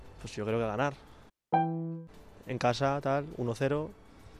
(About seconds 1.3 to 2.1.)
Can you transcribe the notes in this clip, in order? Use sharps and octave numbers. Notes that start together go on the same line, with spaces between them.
E3 G5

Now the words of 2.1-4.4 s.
En casa, tal, 1-0,